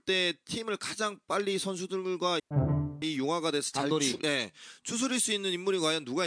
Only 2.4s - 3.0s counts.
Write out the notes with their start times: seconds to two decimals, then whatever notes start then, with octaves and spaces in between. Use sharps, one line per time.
2.51 D3
2.56 C3
2.61 E2
2.66 D3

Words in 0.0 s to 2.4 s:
때 팀을 가장 빨리 선수들과